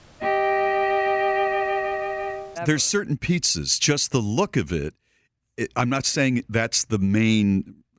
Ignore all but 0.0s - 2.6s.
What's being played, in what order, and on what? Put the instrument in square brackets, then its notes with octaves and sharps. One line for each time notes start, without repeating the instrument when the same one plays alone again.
[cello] G4 D#5